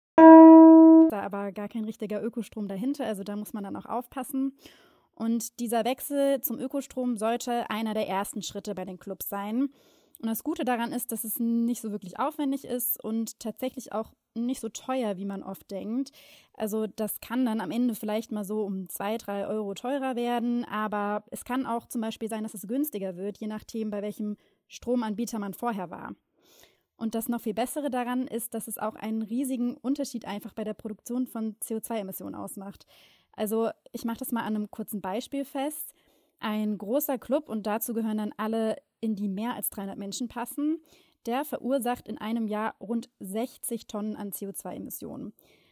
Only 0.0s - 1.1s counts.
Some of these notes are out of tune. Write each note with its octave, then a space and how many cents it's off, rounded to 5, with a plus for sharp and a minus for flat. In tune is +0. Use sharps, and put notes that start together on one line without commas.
E4 -35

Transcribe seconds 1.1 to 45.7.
da aber gar kein richtiger Ökostrom dahinter. Also da muss man dann auch aufpassen. Und dieser Wechsel zum Ökostrom sollte einer der ersten Schritte bei den Clubs sein. Und das Gute daran ist, dass es nicht so wirklich aufwendig ist und tatsächlich auch nicht so teuer, wie man oft denkt. Also das kann dann am Ende vielleicht mal so um zwei, drei Euro teurer werden, aber es kann auch zum Beispiel sein, dass es günstiger wird, je nachdem, bei welchem Stromanbieter man vorher war. Und das noch viel Bessere daran ist, dass es auch einen riesigen Unterschied einfach bei der Produktion von CO2-Emissionen ausmacht. Also ich mache das mal an einem kurzen Beispiel fest. Ein großer Club, und dazu gehören dann alle in die mehr als 300 Menschen passen, der verursacht in einem Jahr rund 60 Tonnen an CO2-Emissionen.